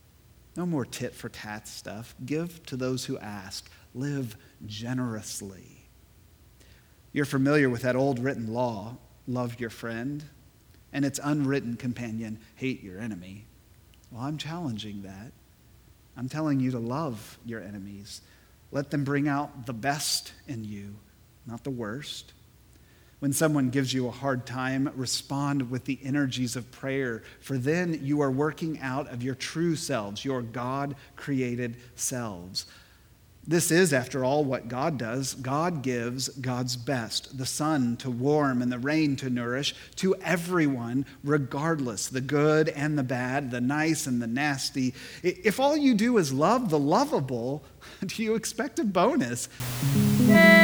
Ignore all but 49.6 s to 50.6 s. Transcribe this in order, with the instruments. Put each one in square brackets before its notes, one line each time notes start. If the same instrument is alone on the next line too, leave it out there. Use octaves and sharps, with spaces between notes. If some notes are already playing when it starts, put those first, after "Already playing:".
Already playing: [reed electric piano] B2
C#3
G#2 G#3
B3
G#3
[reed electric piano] F#3 [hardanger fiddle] E4
[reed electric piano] G#3